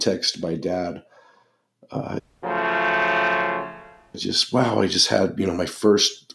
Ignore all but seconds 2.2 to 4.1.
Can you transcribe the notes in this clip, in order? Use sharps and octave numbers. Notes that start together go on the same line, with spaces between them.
C#3 F3 F#3 A3